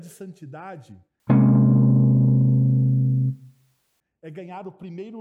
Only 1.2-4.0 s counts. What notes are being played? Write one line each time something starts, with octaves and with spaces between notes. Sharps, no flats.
C3 G#3 A#3 C#4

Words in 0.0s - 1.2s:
de santidade